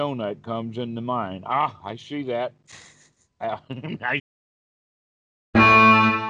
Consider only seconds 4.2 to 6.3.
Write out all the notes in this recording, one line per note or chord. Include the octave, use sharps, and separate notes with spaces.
A2 A3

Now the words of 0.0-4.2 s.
donut comes into mind, ah, I see that. I